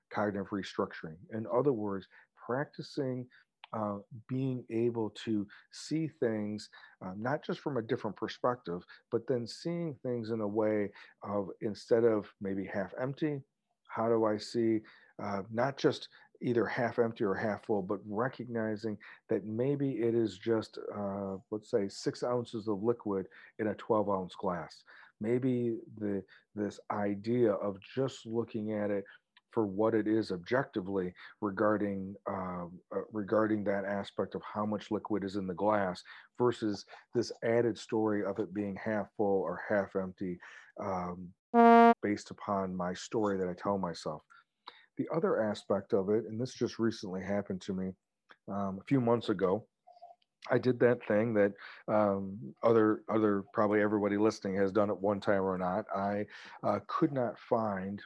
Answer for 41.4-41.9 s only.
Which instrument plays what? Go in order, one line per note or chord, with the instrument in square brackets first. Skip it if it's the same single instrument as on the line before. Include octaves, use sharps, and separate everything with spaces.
[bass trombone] A#3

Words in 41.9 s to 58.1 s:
based upon my story that I tell myself. The other aspect of it, and this just recently happened to me um, a few months ago, I did that thing that um, other other probably everybody listening has done at one time or not. I uh, could not find